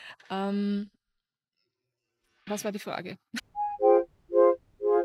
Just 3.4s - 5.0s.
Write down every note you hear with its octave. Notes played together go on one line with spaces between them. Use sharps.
G#5
F4 G#4 C5 G5
F4 G#4 C5
F4 G#4 C5